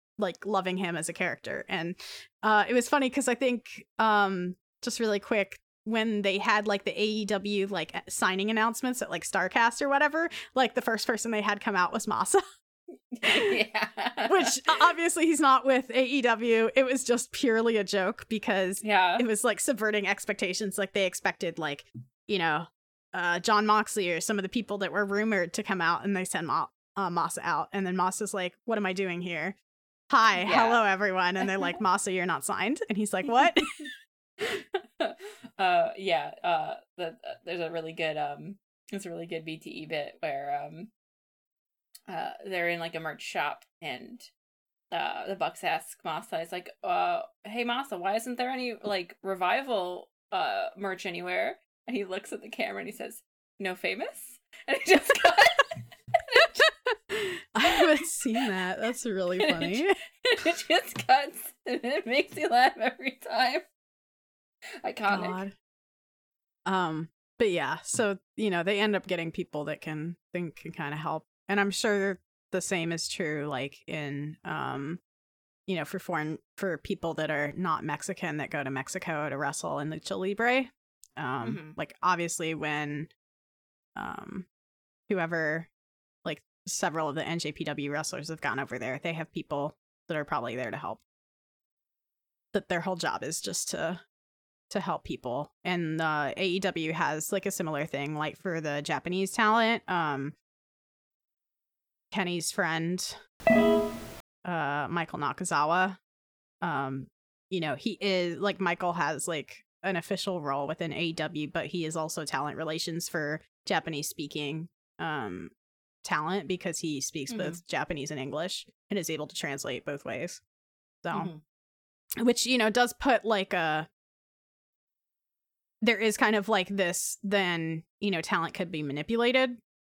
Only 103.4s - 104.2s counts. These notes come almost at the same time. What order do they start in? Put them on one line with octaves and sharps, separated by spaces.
E5 A#3 D#5 G#4 E4